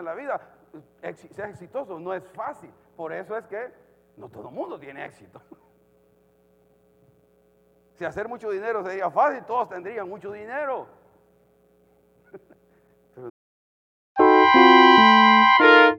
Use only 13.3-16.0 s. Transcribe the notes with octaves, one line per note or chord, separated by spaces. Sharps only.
D#4 F#4 A4 G5 B5 C6
C4 F4 F#4
A3
D#4 F4 A4 A#4